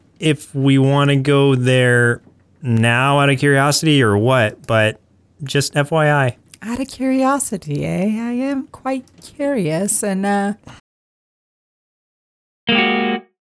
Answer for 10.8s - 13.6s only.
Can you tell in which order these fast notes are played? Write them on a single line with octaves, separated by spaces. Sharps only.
A#3 G#3 G4 F#4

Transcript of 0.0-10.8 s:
if we want to go there now out of curiosity or what, but just FYI. out of curiosity, eh? I am quite curious, and uh,